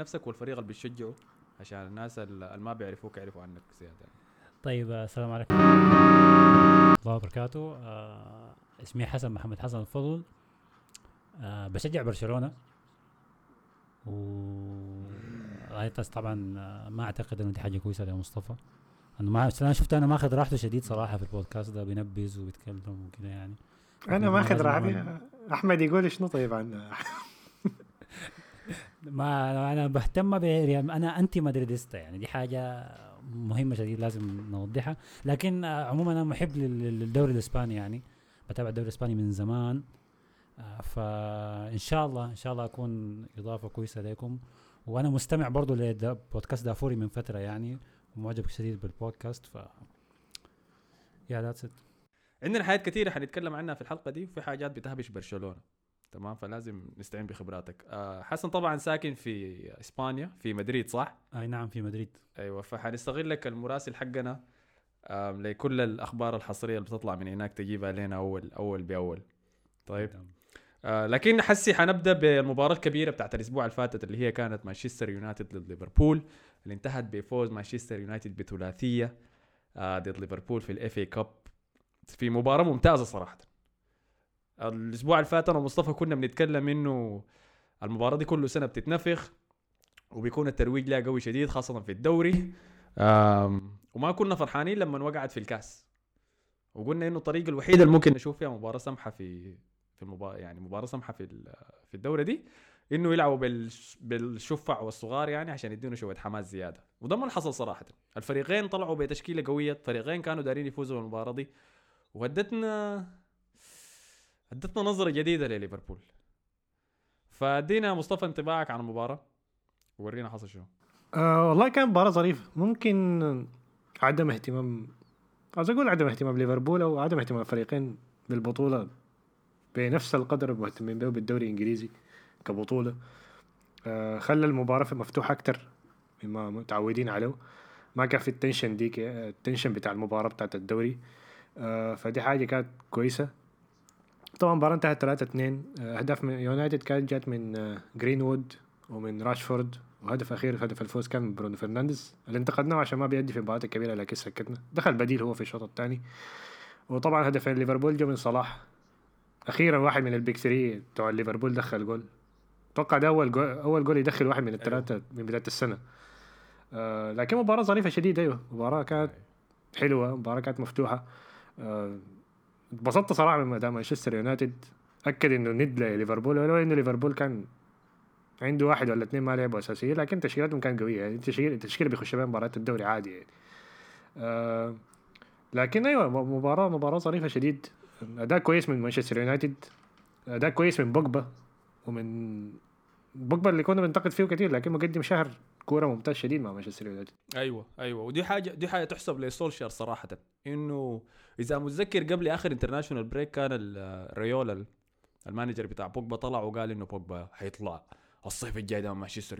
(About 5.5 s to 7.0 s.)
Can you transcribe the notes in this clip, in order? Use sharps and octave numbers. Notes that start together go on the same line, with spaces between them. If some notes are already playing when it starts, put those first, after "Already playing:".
Already playing: G2 D#3 F#3
C#4 D#4
D4
G2 D#3 F#3 C#4 D#4
G2 D#3 F#3